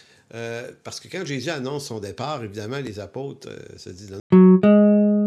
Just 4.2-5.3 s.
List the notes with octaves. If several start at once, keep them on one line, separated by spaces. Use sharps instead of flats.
F#3
G#3